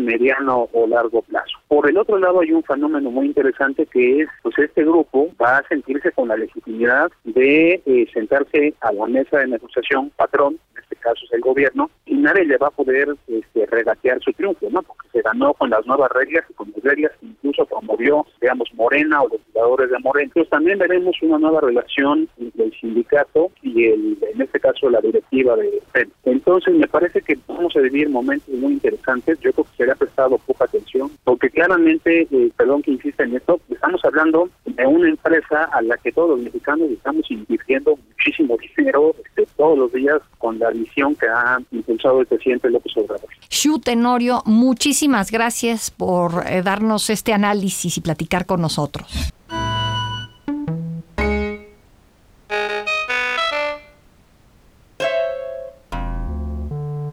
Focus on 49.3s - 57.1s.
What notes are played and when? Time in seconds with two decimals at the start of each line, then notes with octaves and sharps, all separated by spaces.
49.51 C2 A2 E4 B5 F#6
50.48 D4
50.68 E3
51.18 C#2 G#3 C#7
52.51 G#3
52.68 G#3
52.87 D#5
53.09 B3
53.37 E5
53.51 D4
55.00 C5 C#5 E5
55.92 E1 F2
56.28 D2
56.71 D3